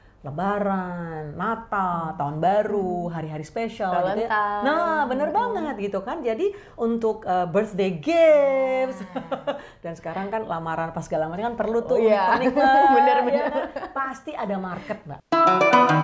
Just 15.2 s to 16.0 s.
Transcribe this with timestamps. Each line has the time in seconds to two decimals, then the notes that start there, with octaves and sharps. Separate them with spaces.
15.32 E4
15.47 F#3
15.61 D5
15.73 B3
15.89 D#3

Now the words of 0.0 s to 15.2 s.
Lebaran, Natal, Tahun Baru, hari-hari spesial gitu ya. Nah, bener banget gitu kan. Jadi untuk eh, birthday gifts dan sekarang kan lamaran pas segala macam kan perlu tuh Oh, iya. lah, Bener, ya bener. kan? Pasti ada market, Mbak.